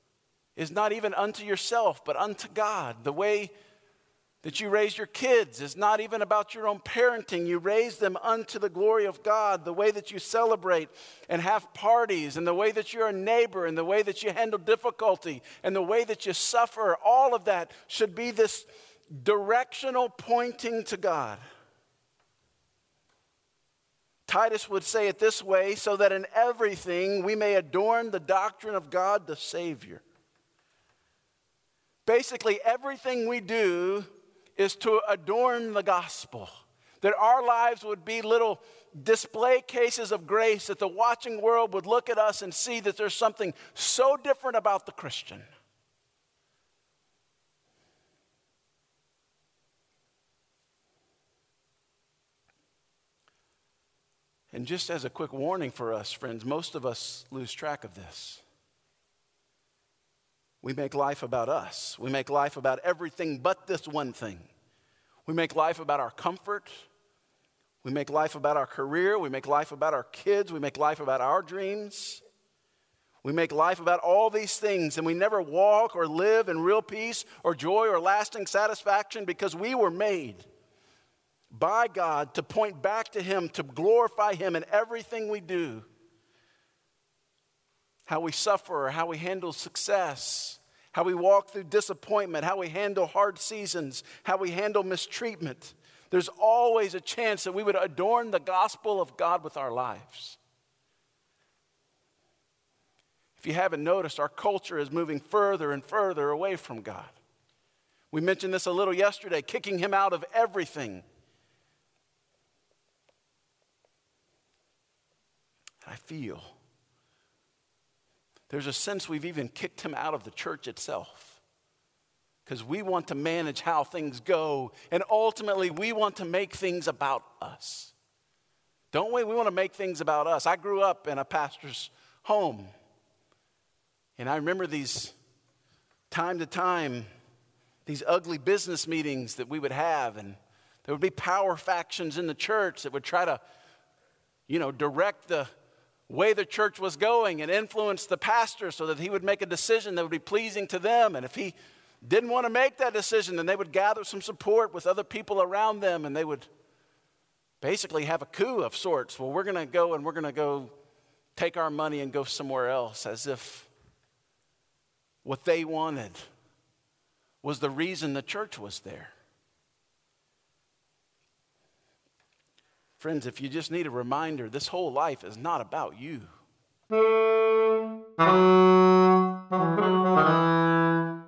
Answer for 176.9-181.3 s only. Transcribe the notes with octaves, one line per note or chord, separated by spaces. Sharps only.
A3
E3
F#3
F#3
E3
G#3
F#3
F#3
D#3
E3